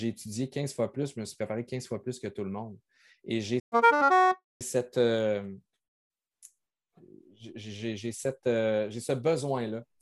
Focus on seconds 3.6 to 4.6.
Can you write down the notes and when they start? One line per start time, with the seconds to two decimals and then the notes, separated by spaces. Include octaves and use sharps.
3.73 A#3
3.83 A#4
3.92 D4
4.01 C#4
4.10 F#4